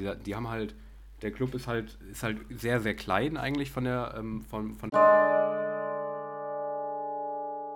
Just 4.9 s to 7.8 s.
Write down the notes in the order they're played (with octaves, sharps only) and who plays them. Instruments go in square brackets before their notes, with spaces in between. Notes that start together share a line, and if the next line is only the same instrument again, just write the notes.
[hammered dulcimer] D3 G#3 D5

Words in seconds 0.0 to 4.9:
die, die haben halt, der Club ist halt, ist halt sehr, sehr klein eigentlich von der, ähm, von, von